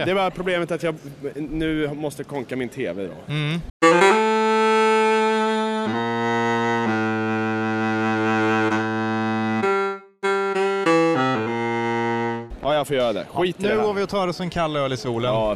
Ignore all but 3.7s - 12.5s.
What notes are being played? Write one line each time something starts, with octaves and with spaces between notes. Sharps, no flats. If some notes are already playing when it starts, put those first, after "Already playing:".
E3
F3
G3
A3
A2
A#2
A2
A2
G3
G3
G3
E3
C3
A2
A#2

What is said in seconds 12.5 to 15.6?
Ja, jag får göra det. Skit i det Nu går vi och tar oss en kall öl i solen Ja,